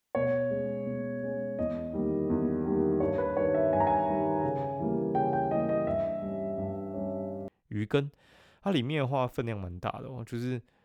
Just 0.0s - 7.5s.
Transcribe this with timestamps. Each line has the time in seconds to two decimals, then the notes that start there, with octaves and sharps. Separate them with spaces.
0.15 B2 C#5
0.51 G#3 C#4
0.86 B2
1.23 G#3 C#4
1.59 E2 D#5
1.93 D#3 G3 A#3
2.30 E2
2.65 D#3 G3 A#3
3.00 G2 C#5
3.18 B4
3.37 D#3 G3 C#5
3.54 E5
3.73 G2 G#5
3.80 A#5
3.87 G#5
4.09 D#3 G3
4.43 C#3
4.79 E3 G3 A#3
5.15 C#3 G5
5.33 G5
5.51 E3 G3 A#3 D#5
5.69 D#5
5.87 G2 E5
6.22 G3 C#4
6.58 G2
6.94 G3 C#4